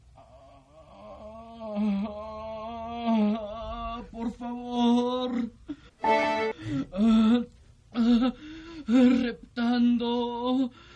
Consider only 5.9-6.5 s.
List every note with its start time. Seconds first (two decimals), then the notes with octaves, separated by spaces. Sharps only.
6.04 A3 D4 A4 E5 A5
6.23 A5